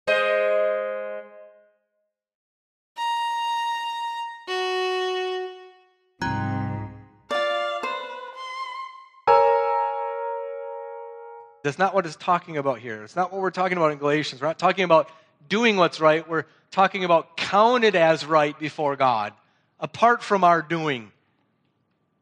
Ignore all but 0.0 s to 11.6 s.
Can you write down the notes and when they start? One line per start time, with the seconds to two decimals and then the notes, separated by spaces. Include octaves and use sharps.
0.07 G#3 C5 D#5
2.98 A#5
4.48 F#4
6.22 C2 G#2 F3 C4 A#5 F#6 G#6
7.31 F4 D5 F5
7.83 B4 C5
8.35 C6
9.27 A#4 C#5 G#5 A#5 E6